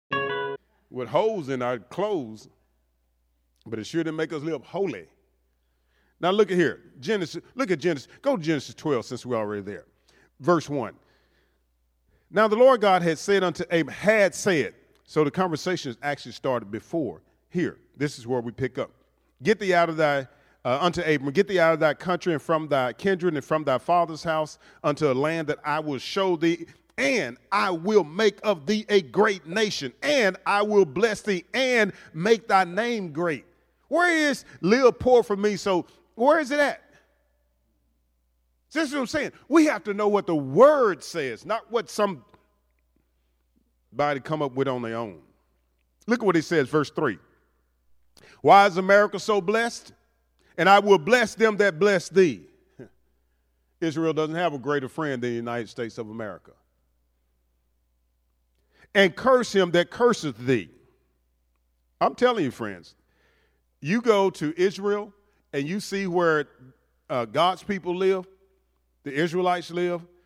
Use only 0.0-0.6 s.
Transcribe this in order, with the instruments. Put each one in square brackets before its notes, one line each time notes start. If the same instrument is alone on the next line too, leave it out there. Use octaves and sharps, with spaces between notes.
[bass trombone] C#3 [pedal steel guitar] C#5
[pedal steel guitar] B4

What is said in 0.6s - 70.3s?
with holes in our clothes, but it sure didn't make us live holy. Now look at here, Genesis. Look at Genesis. Go to Genesis 12 since we're already there verse 1. Now the Lord God had said unto Abram, had said, so the conversation actually started before. Here, this is where we pick up. Get thee out of thy, uh, unto Abram, get thee out of thy country and from thy kindred and from thy father's house unto a land that I will show thee, and I will make of thee a great nation, and I will bless thee and make thy name great. Where is live poor for me? So where is it at? This is what I'm saying. We have to know what the word says, not what somebody come up with on their own. Look at what he says, verse 3. Why is America so blessed? And I will bless them that bless thee. Israel doesn't have a greater friend than the United States of America. And curse him that curseth thee. I'm telling you, friends, you go to Israel and you see where uh, God's people live, the Israelites live.